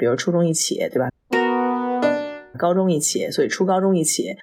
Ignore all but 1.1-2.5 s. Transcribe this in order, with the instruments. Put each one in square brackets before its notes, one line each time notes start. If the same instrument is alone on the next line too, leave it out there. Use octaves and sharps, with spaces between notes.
[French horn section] B3 [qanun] F#4 A#4
[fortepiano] D4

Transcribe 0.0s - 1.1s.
比如初中一起，对吧？